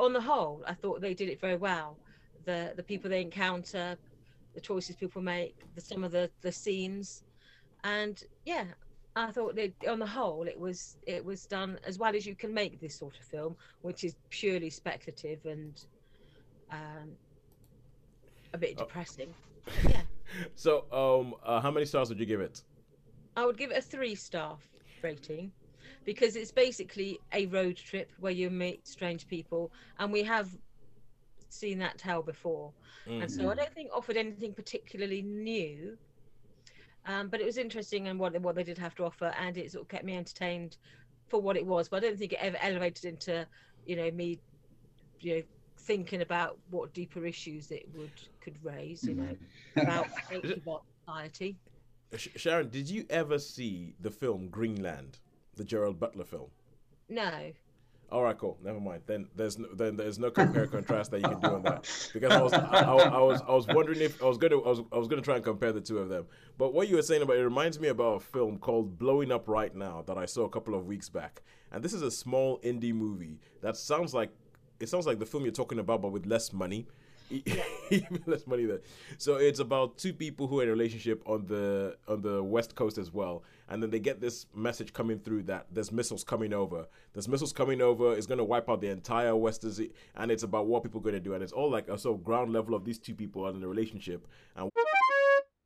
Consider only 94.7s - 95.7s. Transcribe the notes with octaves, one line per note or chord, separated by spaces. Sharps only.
A#4
D#5
G5
C6
C#5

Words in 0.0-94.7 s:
on the whole, I thought they did it very well. The the people they encounter, the choices people make, the some of the the scenes, and yeah, I thought they, on the whole it was it was done as well as you can make this sort of film, which is purely speculative and um, a bit depressing. But yeah, so, um, uh, how many stars would you give it? I would give it a three star rating because it's basically a road trip where you meet strange people, and we have seen that tale before. And so I don't think offered anything particularly new. Um, but it was interesting and what what they did have to offer, and it sort of kept me entertained for what it was. But I don't think it ever elevated into, you know, me, you know, thinking about what deeper issues it would could raise. You know, about society. Sharon, did you ever see the film Greenland, the Gerard Butler film? No. All right, cool. Never mind. Then there's no, then there's no compare contrast that you can do on that because I was I, I, was I was wondering if I was gonna I was I was gonna try and compare the two of them. But what you were saying about it reminds me about a film called Blowing Up Right Now that I saw a couple of weeks back, and this is a small indie movie that sounds like it sounds like the film you're talking about, but with less money. Even less money there. So it's about two people who are in a relationship on the on the west coast as well, and then they get this message coming through that there's missiles coming over. There's missiles coming over. It's going to wipe out the entire west, and it's about what people are going to do, and it's all like a sort of ground level of these two people are in a relationship, and